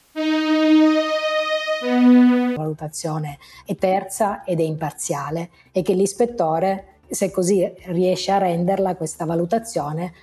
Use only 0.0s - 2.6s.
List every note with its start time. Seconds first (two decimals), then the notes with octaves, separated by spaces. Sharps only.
0.14 D#4
0.79 D#5
1.81 B3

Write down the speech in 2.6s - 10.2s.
valutazione è terza ed è imparziale e che l'ispettore se così riesce a renderla questa valutazione